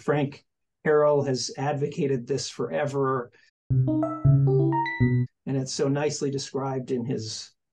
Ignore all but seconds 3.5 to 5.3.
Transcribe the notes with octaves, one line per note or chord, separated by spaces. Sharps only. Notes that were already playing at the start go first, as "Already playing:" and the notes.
C3
D#4
E5
C#3
G4
E4
A#5
B6
B2